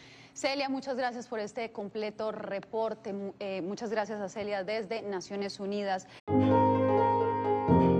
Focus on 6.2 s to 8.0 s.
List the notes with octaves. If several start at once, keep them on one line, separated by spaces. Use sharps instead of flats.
G#2 D#3 C4 G#4
C5
A#4
C5
G#4
A#4
A#4
G#4
F2 C3 F3 A#3 D#4 A#4